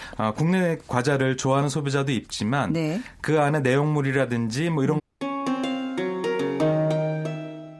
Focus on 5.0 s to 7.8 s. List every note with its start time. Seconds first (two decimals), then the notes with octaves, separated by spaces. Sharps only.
5.21 C#4
5.46 C4
5.63 F5
5.98 F#3
6.24 A#4
6.39 C#3
6.60 D#3
6.90 G5
7.25 E5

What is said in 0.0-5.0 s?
어, 국내 과자 를 좋아하는 소비자도 있지만 네. 그 안에 내용물이라든지 뭐 이런 음.